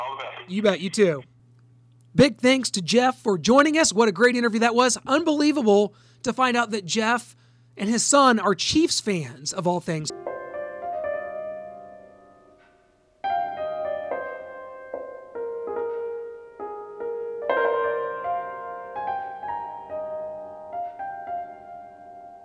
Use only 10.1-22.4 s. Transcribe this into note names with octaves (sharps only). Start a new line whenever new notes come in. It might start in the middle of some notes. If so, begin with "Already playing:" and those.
Already playing: F4 G4
C5
D5
F5
D#5
D5
D#5
G5
F5
D#5
D5
C5
C5
A#4
G#4
A#4
G#4
A#4
D5
C5
A#4
C5
D5
F5
G#5
G5
G#5
A#5
D#5
F5
G5
F5